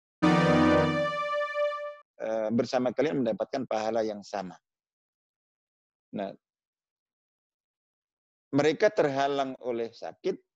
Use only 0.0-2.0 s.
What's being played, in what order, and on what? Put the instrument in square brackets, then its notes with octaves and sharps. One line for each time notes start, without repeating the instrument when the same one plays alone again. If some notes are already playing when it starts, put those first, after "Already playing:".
[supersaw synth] F2 D#3 B3 D#4 D5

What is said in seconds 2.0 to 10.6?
eh, bersama kalian mendapatkan pahala yang sama. Nah, mereka terhalang oleh sakit